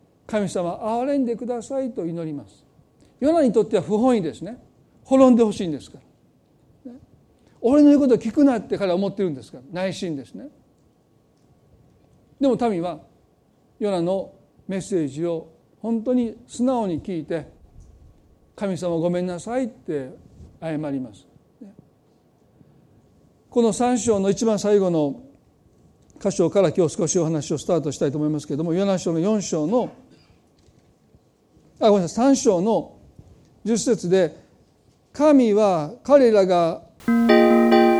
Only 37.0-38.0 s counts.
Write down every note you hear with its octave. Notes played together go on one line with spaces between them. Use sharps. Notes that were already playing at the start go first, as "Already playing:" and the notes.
A#3
F4 G#4 D#5 G5
A#3
F4 G#4 D#5 G5